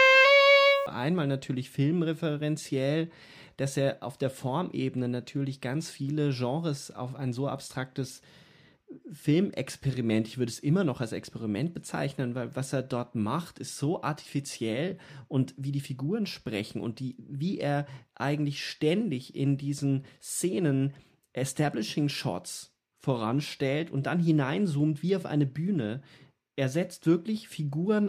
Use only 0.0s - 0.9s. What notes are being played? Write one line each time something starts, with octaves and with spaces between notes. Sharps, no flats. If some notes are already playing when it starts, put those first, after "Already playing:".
Already playing: C5
C#5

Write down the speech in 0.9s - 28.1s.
einmal natürlich filmreferenziell, dass er auf der Formebene natürlich ganz viele Genres auf ein so abstraktes Filmexperiment, ich würde es immer noch als Experiment bezeichnen, weil was er dort macht, ist so artifiziell und wie die Figuren sprechen und die, wie er eigentlich ständig in diesen Szenen Establishing Shots voranstellt und dann hineinzoomt wie auf eine Bühne. Er setzt wirklich Figuren